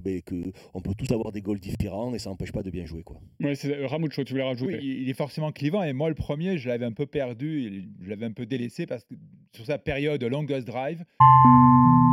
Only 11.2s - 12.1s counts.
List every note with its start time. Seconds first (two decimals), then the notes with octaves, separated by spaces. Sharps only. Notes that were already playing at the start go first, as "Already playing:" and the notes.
Already playing: C3 A5 C6
11.45 B3
11.85 E3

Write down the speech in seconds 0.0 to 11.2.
ben, que on peut tous avoir des goals différents et ça n'empêche pas de bien jouer. Quoi. Ouais, c'est euh, Ramucho, tu voulais rajouter Oui, il il est forcément clivant. Et moi, le premier, je l'avais un peu perdu, je l'avais un peu délaissé parce que sur sa période longest drive,